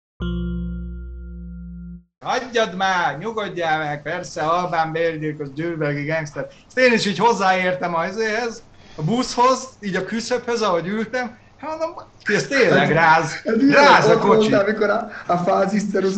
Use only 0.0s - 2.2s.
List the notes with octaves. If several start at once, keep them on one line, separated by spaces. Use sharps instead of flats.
B1 F3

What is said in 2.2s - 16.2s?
hagyjad már, nyugodjál meg, persze, Albán bérgyilkos, győbelgi gangster. Ezt én is így hozzáértem az a buszhoz, így a küszöbhöz, ahogy ültem, Hát, Mondom, ez tényleg ráz, ez ráz a kocsi. Mondtál, amikor a, a fáziszterusz